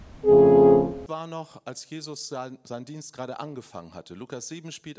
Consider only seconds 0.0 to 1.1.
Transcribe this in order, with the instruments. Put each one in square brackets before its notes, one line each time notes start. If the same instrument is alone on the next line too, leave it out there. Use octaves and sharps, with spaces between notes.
[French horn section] F2 C#3 F3 A3 C4 G#4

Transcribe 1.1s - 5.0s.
war noch, als Jesus sein, seinen Dienst gerade angefangen hatte. Lukas 7 spielt